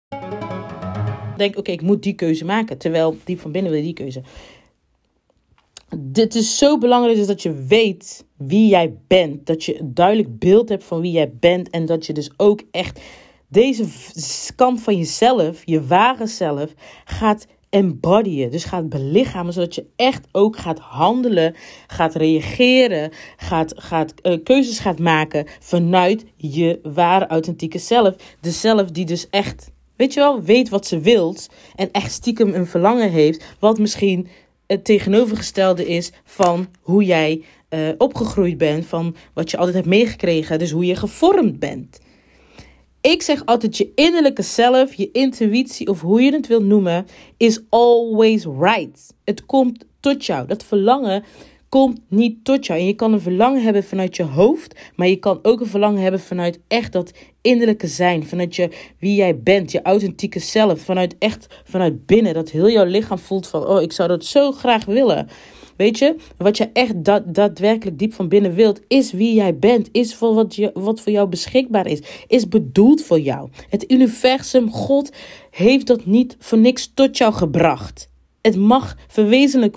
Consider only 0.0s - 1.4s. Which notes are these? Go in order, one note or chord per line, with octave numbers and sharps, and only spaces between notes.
C#4
F#3
G#3
E4
F#3
E2
F#2
G#2
C#3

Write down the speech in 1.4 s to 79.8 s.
denkt, oké, ik moet die keuze maken, terwijl diep van binnen wil je die keuze dit is zo belangrijk is dat je weet wie jij bent. Dat je een duidelijk beeld hebt van wie jij bent. En dat je dus ook echt deze kant van jezelf, je ware zelf, gaat embodyen. Dus gaat belichamen, zodat je echt ook gaat handelen, gaat reageren, gaat, gaat uh, keuzes gaat maken vanuit je ware authentieke zelf. De zelf die dus echt, weet je wel, weet wat ze wilt en echt stiekem een verlangen heeft, wat misschien het tegenovergestelde is van hoe jij uh, opgegroeid bent, van wat je altijd hebt meegekregen, dus hoe je gevormd bent. Ik zeg altijd: je innerlijke zelf, je intuïtie of hoe je het wilt noemen, is always right. Het komt tot jou. Dat verlangen komt niet tot jou. En je kan een verlangen hebben vanuit je hoofd, maar je kan ook een verlangen hebben vanuit echt dat innerlijke zijn, vanuit je, wie jij bent, je authentieke zelf, vanuit echt vanuit binnen, dat heel jouw lichaam voelt van, oh, ik zou dat zo graag willen. Weet je, wat je echt dat, daadwerkelijk diep van binnen wilt, is wie jij bent, is voor wat, je, wat voor jou beschikbaar is, is bedoeld voor jou. Het universum, God, heeft dat niet voor niks tot jou gebracht. Het mag verwezenlijk